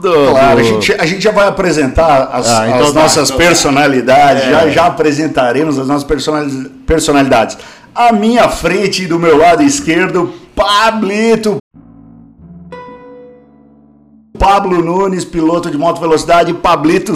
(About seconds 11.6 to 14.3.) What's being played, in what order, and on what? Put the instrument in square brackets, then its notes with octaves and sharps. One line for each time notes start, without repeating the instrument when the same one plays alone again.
[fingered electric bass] A1 A#3 C#4
D#2 F3
[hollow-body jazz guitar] B4
[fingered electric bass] D2 A3 C#4